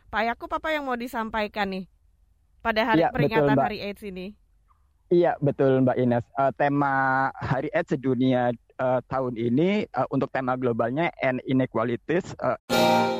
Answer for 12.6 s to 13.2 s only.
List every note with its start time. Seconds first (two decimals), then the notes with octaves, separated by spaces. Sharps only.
12.70 A#2 F3 D#4 G4 A#4 C5